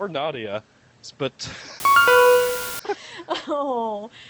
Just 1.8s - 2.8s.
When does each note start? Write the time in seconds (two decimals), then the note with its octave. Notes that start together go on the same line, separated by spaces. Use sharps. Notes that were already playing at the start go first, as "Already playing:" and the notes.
1.85 C#6
1.96 F6
2.08 B4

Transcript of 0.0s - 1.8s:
Or Nadia. But.